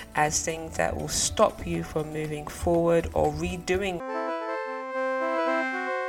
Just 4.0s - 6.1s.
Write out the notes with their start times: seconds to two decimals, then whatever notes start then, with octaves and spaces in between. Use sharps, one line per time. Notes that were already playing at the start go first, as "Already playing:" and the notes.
Already playing: C4
4.08 A4
4.14 E4
4.28 B4
4.41 A4
4.48 C5
4.67 C4
4.94 C4
5.21 E4
5.37 B4
5.46 C4 C5
5.73 F#4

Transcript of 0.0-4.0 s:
as things that will stop you from moving forward or redoing